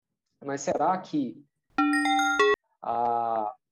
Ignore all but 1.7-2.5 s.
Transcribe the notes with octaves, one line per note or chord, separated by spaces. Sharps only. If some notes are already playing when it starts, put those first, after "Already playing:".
D4
A#6
G5
F6
G#4